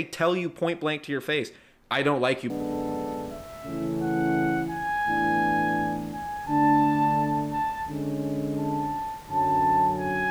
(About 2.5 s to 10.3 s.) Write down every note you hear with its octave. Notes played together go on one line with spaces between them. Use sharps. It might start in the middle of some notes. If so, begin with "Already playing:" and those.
Already playing: F#2 D3 G#3 B3 D4
A4
E5
C#3 E3 A3 C#4
F#5
G#5
A2 E3 B3 D4
G#5
D3 A3 D4 A5
A5
D3 G#3 C#4
A5
F#2 D3 F#3 C#4 A5
G#5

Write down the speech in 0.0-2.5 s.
tell you point blank to your face, I don't like you